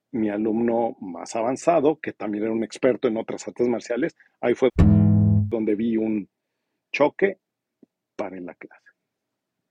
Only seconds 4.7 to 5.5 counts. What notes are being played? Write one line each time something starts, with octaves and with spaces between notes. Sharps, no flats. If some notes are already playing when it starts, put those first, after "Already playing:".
E2 G#2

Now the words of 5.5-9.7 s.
donde vi un choque para en la clase.